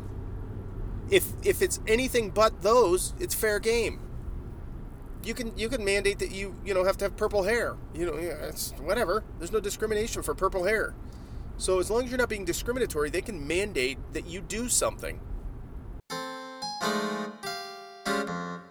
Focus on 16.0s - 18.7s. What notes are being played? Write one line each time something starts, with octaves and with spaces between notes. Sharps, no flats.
C4 A4
G#5
F3 G#3 A3 D#4 D5
G4 F5
G3 G#3 C#4 F4 G4
F2